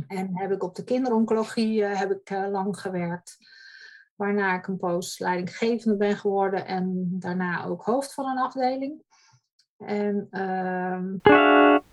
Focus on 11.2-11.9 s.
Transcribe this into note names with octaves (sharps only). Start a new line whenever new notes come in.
D4 F#4 G#4 E5 F5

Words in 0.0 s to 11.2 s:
En heb ik op de kinderoncologie uh, heb ik, uh, lang gewerkt. Waarna ik een poos leidinggevende ben geworden en daarna ook hoofd van een afdeling. En uh,